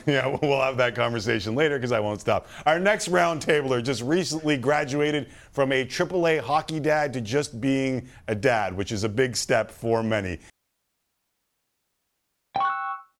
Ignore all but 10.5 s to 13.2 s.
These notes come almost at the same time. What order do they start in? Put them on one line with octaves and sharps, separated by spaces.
G5 C#6 F#6 E6